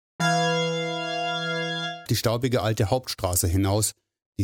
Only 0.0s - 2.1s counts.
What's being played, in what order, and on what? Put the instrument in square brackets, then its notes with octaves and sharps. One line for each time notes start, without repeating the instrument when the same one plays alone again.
[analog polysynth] E3 F5 G#6